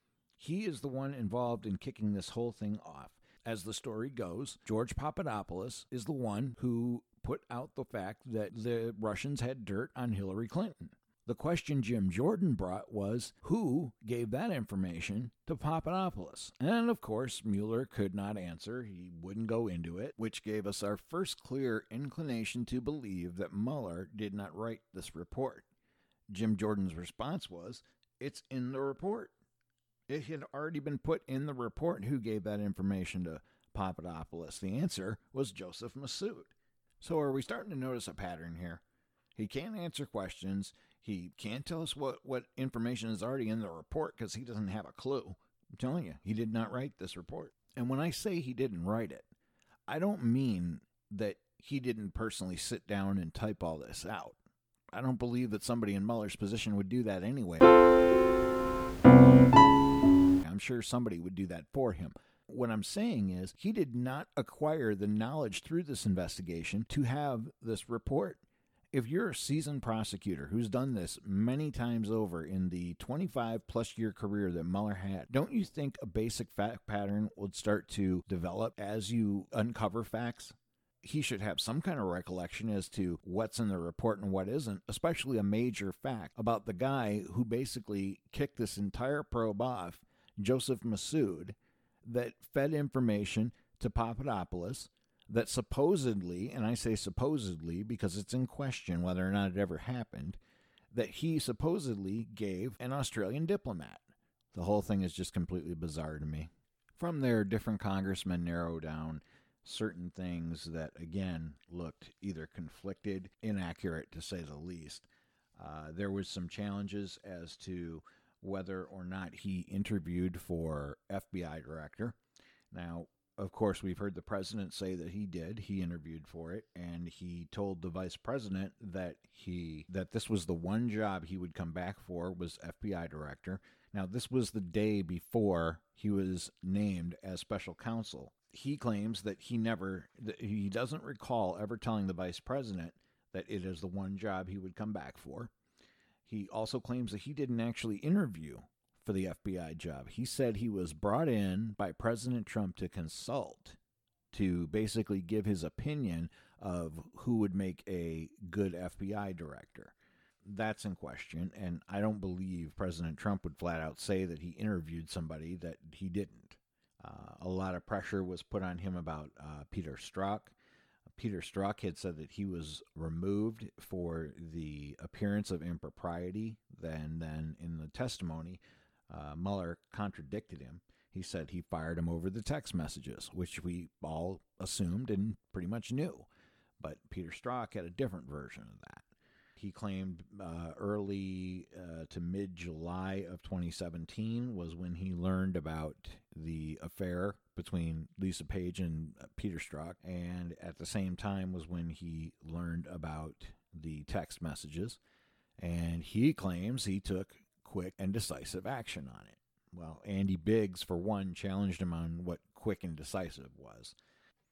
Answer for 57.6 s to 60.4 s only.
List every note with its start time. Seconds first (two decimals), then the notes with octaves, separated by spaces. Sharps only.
57.61 C4 F4 A4
58.11 F#4
59.04 C2 F2 B3 C5
59.53 C#2 A5 B5
60.02 F#2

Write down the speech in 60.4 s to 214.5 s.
I'm sure somebody would do that for him. What I'm saying is, he did not acquire the knowledge through this investigation to have this report if you're a seasoned prosecutor who's done this many times over in the 25 plus year career that Mueller had, don't you think a basic fact pattern would start to develop as you uncover facts? He should have some kind of recollection as to what's in the report and what isn't, especially a major fact about the guy who basically kicked this entire probe off, Joseph Mifsud, that fed information to Papadopoulos that supposedly, and I say supposedly because it's in question whether or not it ever happened, that he supposedly gave an Australian diplomat. The whole thing is just completely bizarre to me. From there, different congressmen narrow down certain things that, again, looked either conflicted, inaccurate to say the least. Uh, there was some challenges as to whether or not he interviewed for FBI director. Now, of course, we've heard the president say that he did. He interviewed for it, and he told the vice president that he that this was the one job he would come back for was FBI director. Now, this was the day before he was named as special counsel. He claims that he never that he doesn't recall ever telling the vice president that it is the one job he would come back for. He also claims that he didn't actually interview for the FBI job. He said he was brought in by President Trump to consult, to basically give his opinion of who would make a good FBI director. That's in question, and I don't believe President Trump would flat out say that he interviewed somebody that he didn't. Uh, a lot of pressure was put on him about uh, Peter Strzok. Peter Strzok had said that he was removed for the appearance of impropriety. Then, then in the testimony, uh, Mueller contradicted him. He said he fired him over the text messages, which we all assumed and pretty much knew. But Peter Strzok had a different version of that. He claimed uh, early uh, to mid July of 2017 was when he learned about the affair between Lisa Page and uh, Peter Strzok, and at the same time was when he learned about the text messages. And he claims he took quick and decisive action on it. Well, Andy Biggs, for one, challenged him on what quick and decisive was.